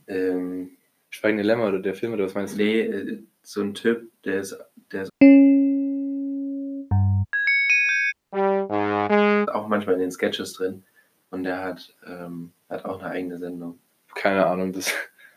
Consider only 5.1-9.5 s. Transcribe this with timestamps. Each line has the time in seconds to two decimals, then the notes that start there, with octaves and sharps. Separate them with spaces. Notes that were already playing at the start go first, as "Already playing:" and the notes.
5.21 C#4
6.91 G2
7.33 G#6
7.47 C#7
7.70 D#7
7.89 G6
8.33 G3
8.69 G#2
9.08 G#3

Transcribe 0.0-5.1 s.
Ähm, Schweigende Lämmer oder der Film oder was meinst du? nee, äh, so ein Typ, der ist, der ist